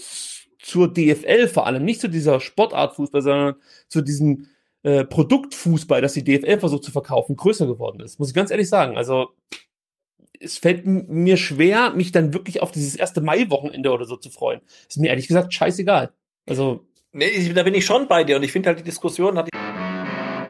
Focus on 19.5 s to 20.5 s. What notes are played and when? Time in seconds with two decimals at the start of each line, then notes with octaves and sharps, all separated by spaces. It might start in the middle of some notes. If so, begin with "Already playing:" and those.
19.54 G#2 A4
19.75 F#2 F#3
20.05 C3 F#3 G#3